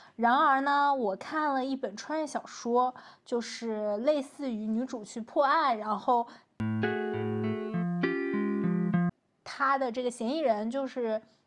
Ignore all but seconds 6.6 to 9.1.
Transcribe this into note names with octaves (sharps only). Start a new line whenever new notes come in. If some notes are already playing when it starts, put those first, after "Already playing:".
Already playing: A2
A3 F#4 G#4
A2
A3
F3
C#4 F4 G4
G#3
F3
F3